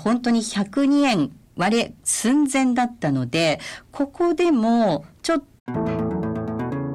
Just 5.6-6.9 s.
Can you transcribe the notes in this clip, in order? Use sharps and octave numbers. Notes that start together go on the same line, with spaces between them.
B2
E2 A2 E3 A3
A2
A2
F#2
A2
A2
A2
B2
C#3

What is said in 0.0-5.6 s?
本当に102円割れ寸前だったので、ここでもちょっ